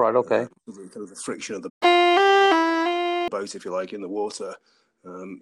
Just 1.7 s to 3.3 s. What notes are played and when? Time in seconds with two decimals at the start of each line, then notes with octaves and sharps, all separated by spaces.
1.83 F4
2.17 G4
2.51 E4
2.86 F4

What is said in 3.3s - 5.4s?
boat, if you like, in the water um,